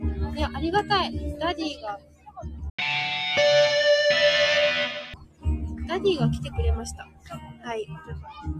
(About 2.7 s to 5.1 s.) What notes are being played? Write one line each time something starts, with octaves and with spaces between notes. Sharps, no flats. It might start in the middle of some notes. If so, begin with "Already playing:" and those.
F#5 A5
D5
B3 E5